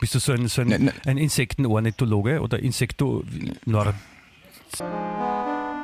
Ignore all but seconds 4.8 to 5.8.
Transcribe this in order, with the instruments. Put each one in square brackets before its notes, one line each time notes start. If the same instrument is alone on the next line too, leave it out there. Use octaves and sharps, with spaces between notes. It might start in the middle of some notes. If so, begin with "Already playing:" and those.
Already playing: [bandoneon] F3 [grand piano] D4 D#4
[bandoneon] G#3
B3
D4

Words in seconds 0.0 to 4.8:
Bist du so ein, so ein, Nein, nein. ein Insektenornithologe oder Insekto,